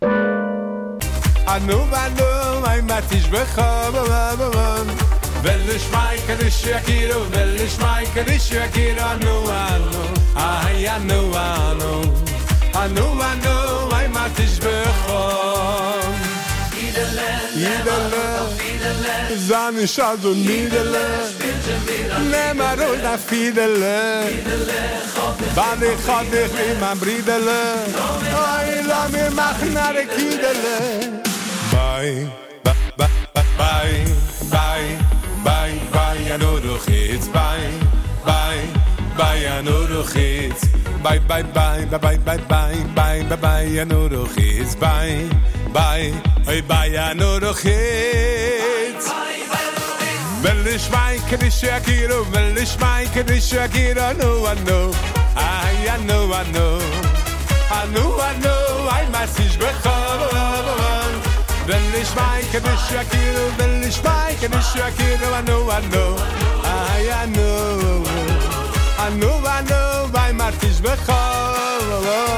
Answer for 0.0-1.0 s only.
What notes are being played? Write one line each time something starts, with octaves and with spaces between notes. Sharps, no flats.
G#3 A#3 B4 C5 D5